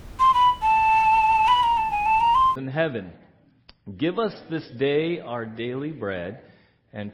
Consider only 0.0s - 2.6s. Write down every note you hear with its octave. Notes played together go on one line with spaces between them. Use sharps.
C6
B5
A5
B5
A#5
A5
G#5
A5
A#5
C6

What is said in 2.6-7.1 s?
in heaven. Give us this day our daily bread, and